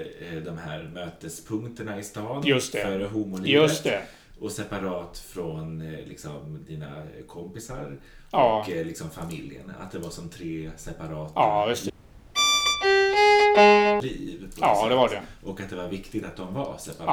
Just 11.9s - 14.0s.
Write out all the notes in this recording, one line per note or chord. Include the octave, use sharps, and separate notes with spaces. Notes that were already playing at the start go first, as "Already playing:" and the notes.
D6
G4
G#4
G#3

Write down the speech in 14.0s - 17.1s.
liv. Ja, det var det. Och att det var viktigt att de var separata.